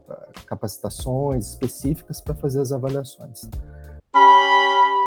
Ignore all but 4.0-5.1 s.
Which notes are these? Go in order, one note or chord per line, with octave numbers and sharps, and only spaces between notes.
C#4 G4 B5